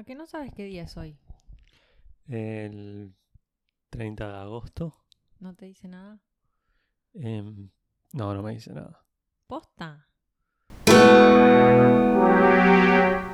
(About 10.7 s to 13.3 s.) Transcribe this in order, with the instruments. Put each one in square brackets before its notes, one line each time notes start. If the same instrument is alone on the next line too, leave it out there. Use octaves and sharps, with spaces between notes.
[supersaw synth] B2 [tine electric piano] G#3 E4 C#6 [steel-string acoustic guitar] A3 B3
[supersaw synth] F#3 G4